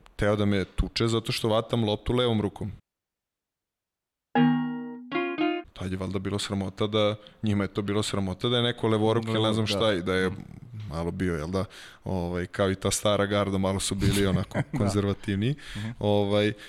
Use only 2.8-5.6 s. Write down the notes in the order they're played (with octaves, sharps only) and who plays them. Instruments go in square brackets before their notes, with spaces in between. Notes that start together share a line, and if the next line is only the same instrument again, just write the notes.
[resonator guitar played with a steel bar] D#3 A#4 [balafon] B3
[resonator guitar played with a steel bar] C#4 F4
D#4 F4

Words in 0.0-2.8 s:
teo da me tuče zato što vatam loptu levom rukom.